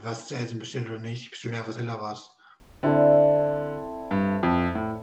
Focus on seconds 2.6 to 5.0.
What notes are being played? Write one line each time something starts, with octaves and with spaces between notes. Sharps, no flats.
D3 C4 E4 A4 D5
G2
F2
A2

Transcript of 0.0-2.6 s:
was zu essen bestellt oder nicht. Ich bestelle einfach selber was,